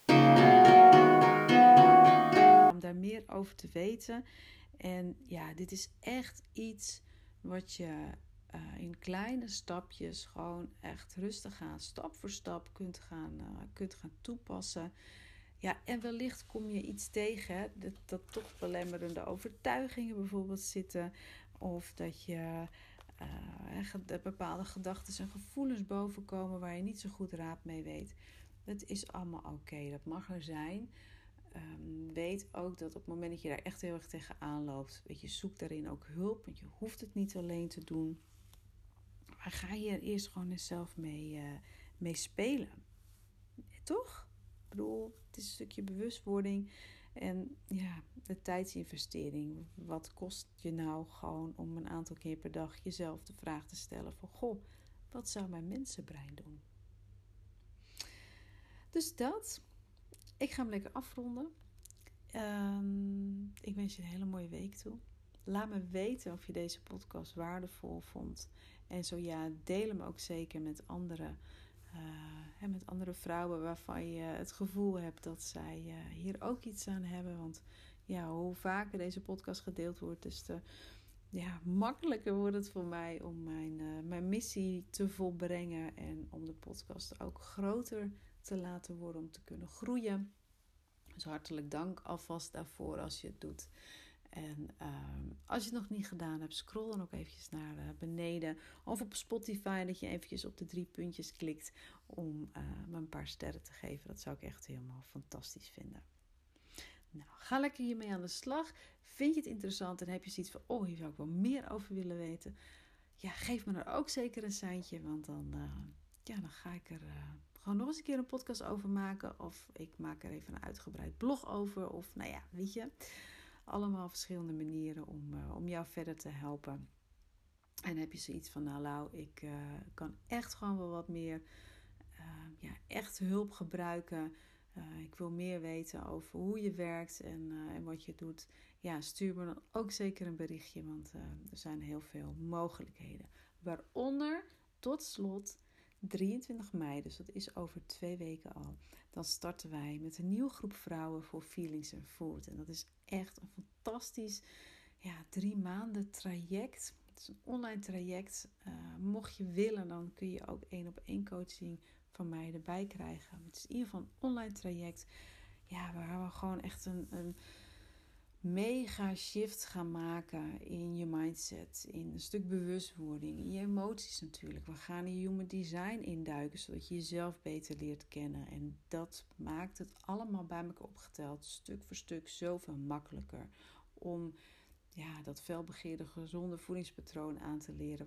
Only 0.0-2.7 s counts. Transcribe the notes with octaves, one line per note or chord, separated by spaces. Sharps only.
C#3 F3 A#3 D#4
B2 G#3 D#4
F#3 A#3 F4 A#4
D#3 G#3 B3 F#4
G#3 D#4 A#4
F3 B3 D#4
D#3 A#3 C#4 F#4
D#3 A#3 D#4
G#3 D#4 F#4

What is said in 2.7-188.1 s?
om daar meer over te weten. En ja, dit is echt iets wat je uh, in kleine stapjes gewoon echt rustig aan, stap voor stap kunt gaan, uh, kunt gaan toepassen. Ja, en wellicht kom je iets tegen dat, dat toch belemmerende overtuigingen bijvoorbeeld zitten. Of dat je uh, bepaalde gedachten en gevoelens bovenkomen waar je niet zo goed raad mee weet. Dat is allemaal oké, dat mag er zijn. Um, weet ook dat op het moment dat je daar echt heel erg tegenaan loopt, weet je, zoek daarin ook hulp. Want je hoeft het niet alleen te doen. Maar ga je er eerst gewoon eens zelf mee, uh, mee spelen. Toch? bedoel, het is een stukje bewustwording. En ja, de tijdsinvestering. Wat kost je nou gewoon om een aantal keer per dag jezelf de vraag te stellen van... Goh, wat zou mijn mensenbrein doen? Dus dat. Ik ga hem lekker afronden. Ehm, ik wens je een hele mooie week toe. Laat me weten of je deze podcast waardevol vond. En zo ja, deel hem ook zeker met anderen uh, met andere vrouwen waarvan je het gevoel hebt dat zij uh, hier ook iets aan hebben. Want ja, hoe vaker deze podcast gedeeld wordt, des te ja, makkelijker wordt het voor mij om mijn, uh, mijn missie te volbrengen. En om de podcast ook groter te laten worden, om te kunnen groeien. Dus hartelijk dank alvast daarvoor als je het doet. En uh, als je het nog niet gedaan hebt, scroll dan ook eventjes naar uh, beneden. Of op Spotify dat je eventjes op de drie puntjes klikt om uh, me een paar sterren te geven. Dat zou ik echt helemaal fantastisch vinden. Nou, ga lekker hiermee aan de slag. Vind je het interessant en heb je zoiets van, oh, hier zou ik wel meer over willen weten. Ja, geef me er ook zeker een seintje, want dan, uh, ja, dan ga ik er gewoon nog eens een keer een podcast over maken. Of ik maak er even een uitgebreid blog over. Of nou ja, weet je allemaal verschillende manieren om, uh, om jou verder te helpen. En heb je zoiets van, nou ik uh, kan echt gewoon wel wat meer, uh, ja, echt hulp gebruiken. ik wil meer weten over hoe je werkt en, en wat je doet. Ja, stuur me dan ook zeker een berichtje, want er zijn heel veel mogelijkheden. Waaronder, tot slot, 23 mei, dus dat is over twee weken al, dan starten wij met een nieuwe groep vrouwen voor Feelings and Food. En dat is echt een fantastisch ja, drie maanden traject. Het is een online traject. Uh, mocht je willen, dan kun je ook één op één coaching van mij erbij krijgen. Het is in ieder geval een online traject. Ja, waar we gewoon echt een, een mega shift gaan maken in je mindset, in een stuk bewustwording, in je emoties natuurlijk. We gaan in human design induiken, zodat je jezelf beter leert kennen. En dat maakt het allemaal bij elkaar opgeteld, stuk voor stuk, zoveel makkelijker om ja, dat felbegeerde gezonde voedingspatroon aan te leren